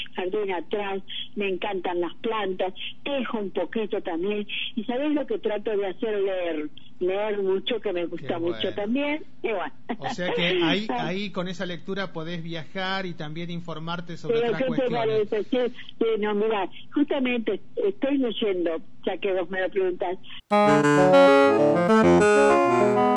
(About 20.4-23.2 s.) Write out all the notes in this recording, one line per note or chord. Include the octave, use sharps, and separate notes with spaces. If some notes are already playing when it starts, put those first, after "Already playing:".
G#3
D3
D3
F#3
C#4
G#4
A2
D3
F3
A3
F2
G#3
C#4
F4
B2
G#3
B3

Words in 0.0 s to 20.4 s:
jardín atrás, me encantan las plantas, tejo un poquito también. Y sabes lo que trato de hacer leer, leer mucho, que me gusta mucho también. Y bueno. O sea que ahí, ahí con esa lectura podés viajar y también informarte sobre Pero otras ¿qué te cuestiones. parece? Sí, sí, no, mira, justamente estoy leyendo, ya que vos me lo preguntas,